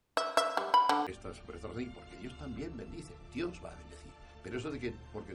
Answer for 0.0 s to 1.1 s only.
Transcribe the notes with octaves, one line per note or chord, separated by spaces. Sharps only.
E5
E5
G3
B5
D3